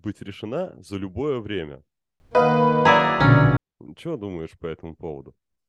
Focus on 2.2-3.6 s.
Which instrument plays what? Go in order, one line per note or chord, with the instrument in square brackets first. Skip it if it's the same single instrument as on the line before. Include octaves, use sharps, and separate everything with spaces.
[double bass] D#3 A#3 [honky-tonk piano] B4 [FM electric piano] D#5 F5 F#5
[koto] F#3 E4 G#4 [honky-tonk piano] D5 A#5
[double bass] A#1 B2 [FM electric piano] D3 [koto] C#4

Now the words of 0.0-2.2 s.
быть решена за любое время.